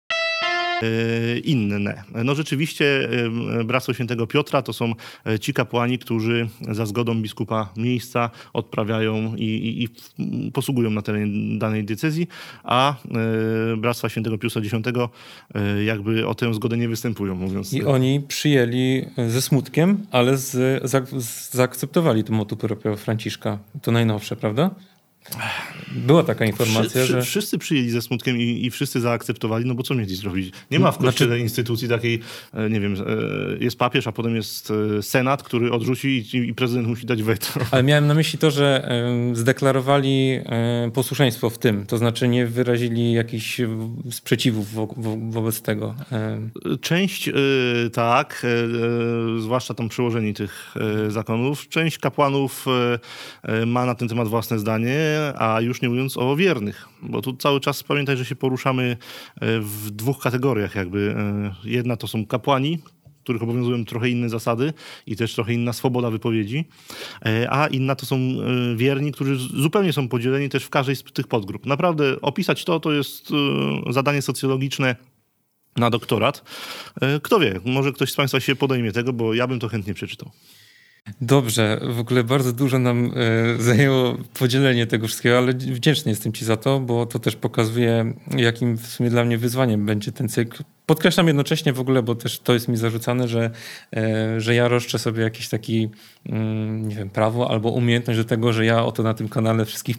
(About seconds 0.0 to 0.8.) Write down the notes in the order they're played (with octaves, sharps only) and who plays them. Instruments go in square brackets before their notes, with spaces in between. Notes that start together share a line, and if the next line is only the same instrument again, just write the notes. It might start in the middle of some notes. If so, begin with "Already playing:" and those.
[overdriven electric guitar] E5
F4